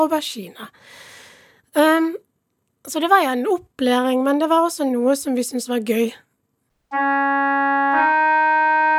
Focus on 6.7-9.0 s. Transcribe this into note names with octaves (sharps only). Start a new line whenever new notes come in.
C#4
D#4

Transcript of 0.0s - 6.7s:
aubergine. Um, så det var en opplæring, men det var også noe som vi syntes var gøy.